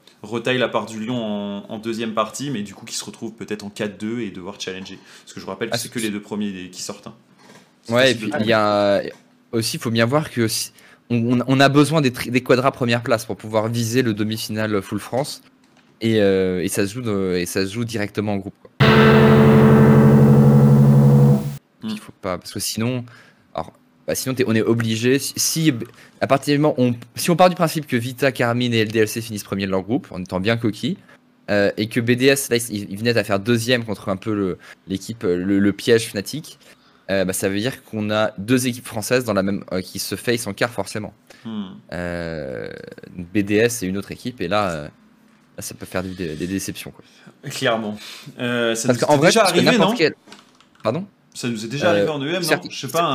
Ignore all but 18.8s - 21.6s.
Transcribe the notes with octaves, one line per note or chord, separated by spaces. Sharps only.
C#2 A3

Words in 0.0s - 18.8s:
retaille la part du lion en, deuxième partie, mais du coup qui se retrouve peut-être en 4-2 et devoir challenger. Parce que je vous rappelle que ah, c'est que les deux premiers qui sortent. Hein. Ouais, et puis il y a aussi, il faut bien voir que on, a besoin des, des quadras première place pour pouvoir viser le demi-finale full France, et, et, ça se joue et ça se joue directement en groupe.